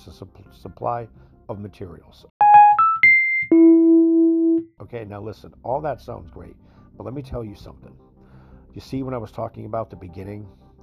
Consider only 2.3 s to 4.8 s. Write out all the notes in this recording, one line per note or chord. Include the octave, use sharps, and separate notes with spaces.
G#5
G#5
E6
C7
E4